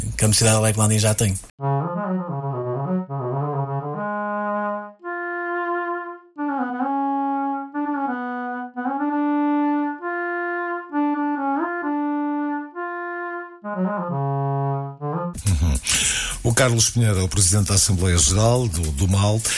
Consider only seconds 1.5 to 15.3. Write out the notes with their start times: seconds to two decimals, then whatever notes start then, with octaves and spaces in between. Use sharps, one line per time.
1.62 C#3
1.84 F3
1.95 G#3
2.07 F#3
2.18 F3
2.30 C#3
2.41 C#3
2.53 B2
2.64 B2
2.76 C#3
2.86 F#3
3.09 C#3
3.21 B2
3.32 C#3
3.44 D3
3.55 C#3
3.66 C#3
3.81 D3
3.96 G#3
5.02 F4
6.39 D4
6.50 C#4
6.61 B3
6.72 B3
6.83 C#4
7.75 D4
7.86 D4
7.97 C#4
8.08 B3
8.77 B3
8.88 C#4
9.00 D4
9.11 D4
10.01 F4
10.92 D4
11.15 D4
11.37 C#4
11.61 F4
11.84 D4
12.74 F4
13.64 G#3
13.75 F#3
13.87 G#3
13.99 F3
14.10 C#3
15.00 D3
15.15 F3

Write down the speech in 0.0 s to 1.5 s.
que a Mocidade Alegre já tem.